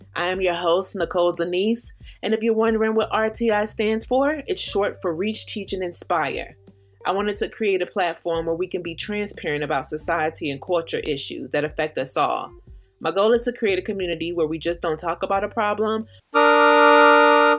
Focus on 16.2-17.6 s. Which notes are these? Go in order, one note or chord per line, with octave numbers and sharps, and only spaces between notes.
D4 A#4 D6 D#6 F6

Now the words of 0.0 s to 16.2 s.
I am your host, Nicole Denise, and if you're wondering what RTI stands for, it's short for Reach, Teach, and Inspire. I wanted to create a platform where we can be transparent about society and culture issues that affect us all. My goal is to create a community where we just don't talk about a problem,